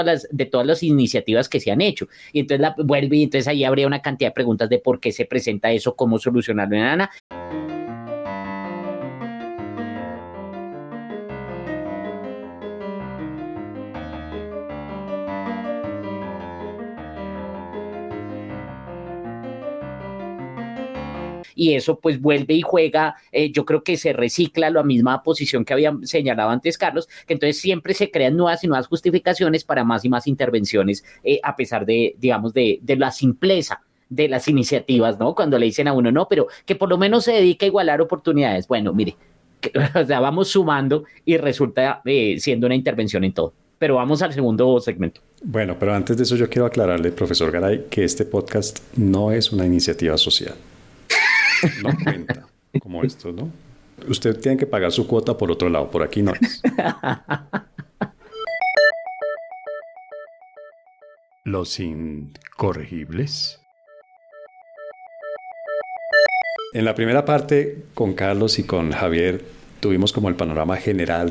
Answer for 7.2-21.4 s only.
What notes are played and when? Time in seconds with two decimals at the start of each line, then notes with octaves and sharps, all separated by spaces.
7.31 F2
7.51 D#3
7.69 F4
7.87 A#2
8.07 D4
8.25 G2
8.44 G2
8.64 F3
8.83 D4
9.01 C3
9.21 A#3
9.40 F4
9.58 G#2
9.77 A#3
9.96 F2
10.15 F2
10.34 G3
10.53 F4
10.72 D3
10.92 A#3
11.10 G#3
11.29 C2
11.48 F3
11.67 D#4
11.85 G2
12.05 G#3
12.24 C4
12.42 F2
12.62 G#3
12.80 G3
13.00 C2
13.18 D#3
13.38 F4
13.56 G#2
13.75 C4
13.94 D#2
14.13 D#2
14.32 G#3
14.51 D4
14.69 D2
14.88 G3
15.08 D4
15.27 G2
15.46 A#3
15.64 D4
15.84 G#2
16.03 G3
16.21 F2
16.40 F2
16.60 G#3
16.78 A#3
16.97 D#2
17.16 G3
17.35 F2
17.54 F2
17.73 G#3
17.92 F4
18.11 G#2
18.29 C4
18.49 C2
18.67 C2
18.87 F3
19.06 F4
19.24 A#2
19.43 C4
19.62 D4
19.81 C2
20.00 G3
20.19 F4
20.38 C3
20.57 A#3
20.76 C4
20.95 D2
21.14 F3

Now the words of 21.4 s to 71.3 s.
y eso pues vuelve y juega, eh, yo creo que se recicla la misma posición que había señalado antes Carlos, que entonces siempre se crean nuevas y nuevas justificaciones para más y más intervenciones, eh, a pesar de, digamos, de, de la simpleza de las iniciativas, ¿no? Cuando le dicen a uno, no, pero que por lo menos se dedique a igualar oportunidades. Bueno, mire, o sea, vamos sumando y resulta eh, siendo una intervención en todo. Pero vamos al segundo segmento. Bueno, pero antes de eso yo quiero aclararle, profesor Garay, que este podcast no es una iniciativa social. No cuenta como esto, ¿no? Usted tiene que pagar su cuota por otro lado, por aquí no es. Los incorregibles. En la primera parte, con Carlos y con Javier, tuvimos como el panorama general